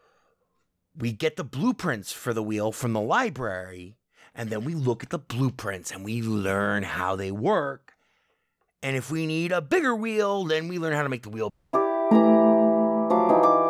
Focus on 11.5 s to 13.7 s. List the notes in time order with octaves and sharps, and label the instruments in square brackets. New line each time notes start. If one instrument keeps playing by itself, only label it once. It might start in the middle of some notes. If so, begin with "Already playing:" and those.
[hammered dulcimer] E4 G4 D5
[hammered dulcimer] E3 E4 A#5 [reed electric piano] A3
[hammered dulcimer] F3 F#3 D6
E3 D#4 G5
D5 D6